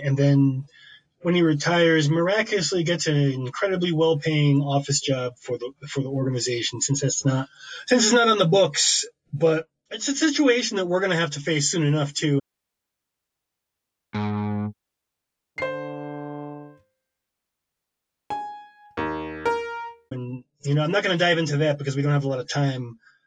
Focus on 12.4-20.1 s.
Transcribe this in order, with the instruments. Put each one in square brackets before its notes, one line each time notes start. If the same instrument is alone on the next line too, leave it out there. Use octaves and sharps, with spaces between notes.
[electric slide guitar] G#2
[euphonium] D3 [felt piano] C5 C7
[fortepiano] G#5
D#2
A#4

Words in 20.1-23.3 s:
And you know, I'm not going to dive into that because we don't have a lot of time.